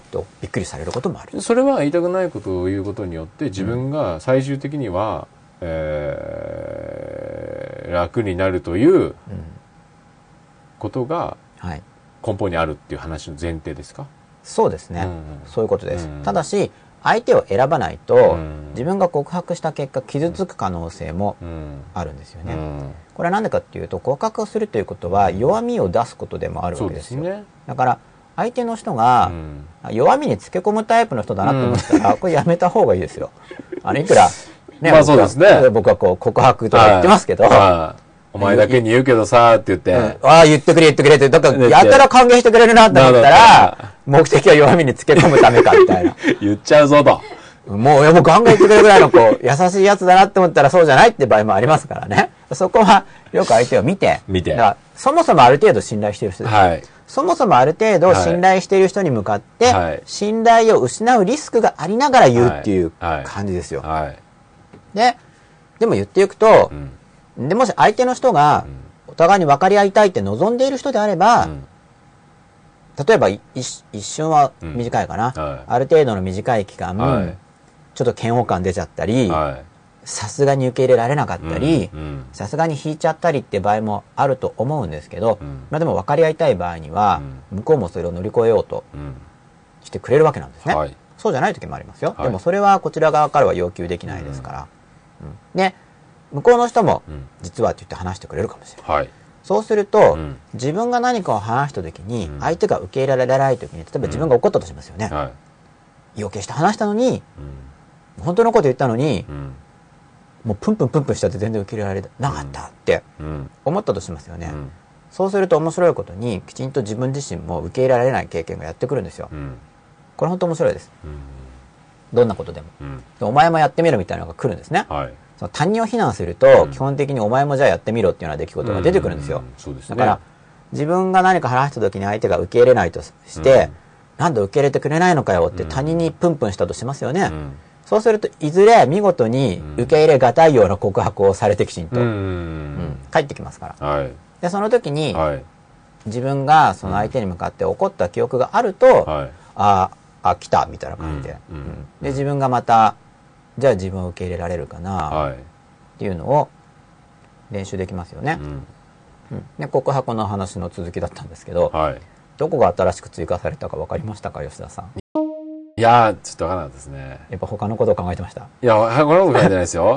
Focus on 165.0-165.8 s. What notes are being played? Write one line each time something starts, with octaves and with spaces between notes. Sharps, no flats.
D#4